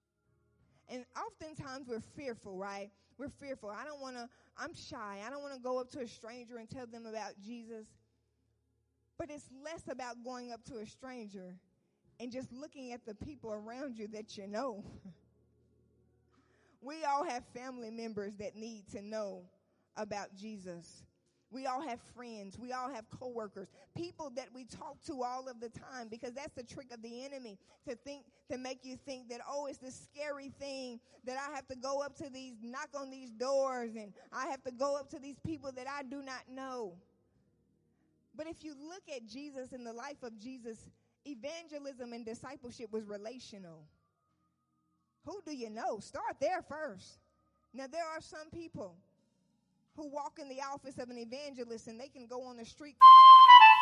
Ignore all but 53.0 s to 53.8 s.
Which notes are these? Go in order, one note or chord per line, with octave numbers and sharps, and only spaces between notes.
C6
B5
A5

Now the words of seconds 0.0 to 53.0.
And oftentimes we're fearful, right? We're fearful. I don't want to, I'm shy. I don't want to go up to a stranger and tell them about Jesus. But it's less about going up to a stranger and just looking at the people around you that you know. we all have family members that need to know about Jesus. We all have friends. We all have coworkers. People that we talk to all of the time because that's the trick of the enemy to think, to make you think that, oh, it's this scary thing that I have to go up to these, knock on these doors and I have to go up to these people that I do not know. But if you look at Jesus in the life of Jesus, evangelism and discipleship was relational. Who do you know? Start there first. Now, there are some people who walk in the office of an evangelist and they can go on the street